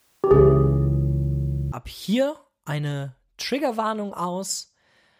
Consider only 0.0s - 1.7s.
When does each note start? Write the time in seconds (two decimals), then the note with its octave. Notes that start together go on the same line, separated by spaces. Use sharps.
0.24 G4
0.31 C#2 C#3 E3 G#4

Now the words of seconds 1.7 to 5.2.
ab hier eine Triggerwarnung aus.